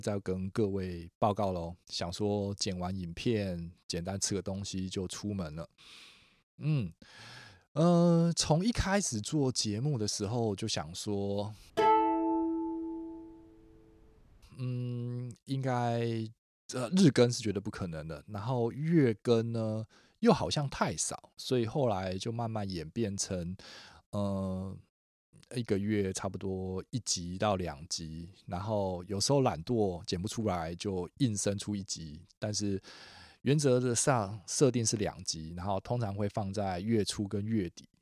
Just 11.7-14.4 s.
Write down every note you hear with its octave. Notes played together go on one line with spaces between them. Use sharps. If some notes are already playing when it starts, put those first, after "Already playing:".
E4 A4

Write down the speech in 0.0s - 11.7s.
再跟各位报告喽。想说剪完影片，简单吃个东西就出门了。嗯，呃，从一开始做节目的时候就想说，